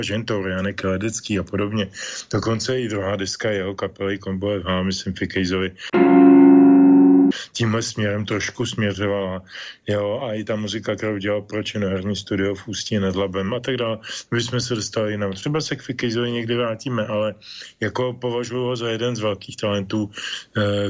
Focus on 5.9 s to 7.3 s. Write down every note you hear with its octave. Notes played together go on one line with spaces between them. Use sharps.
F#3 G#3 C#4 F4